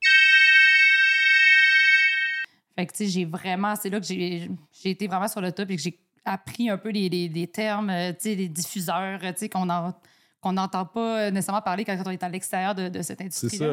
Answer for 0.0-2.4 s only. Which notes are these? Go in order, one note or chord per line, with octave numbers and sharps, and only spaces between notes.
G6 A#6 C#7 E7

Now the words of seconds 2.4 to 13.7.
Fait que, j'ai vraiment, c'est là que j'ai j'ai été vraiment sur le top et que j'ai appris un peu les, les, les termes, euh, les diffuseurs, euh, qu'on en- qu'on n'entend pas nécessairement parler quand on est à l'extérieur de, de cette C'est industrie-là.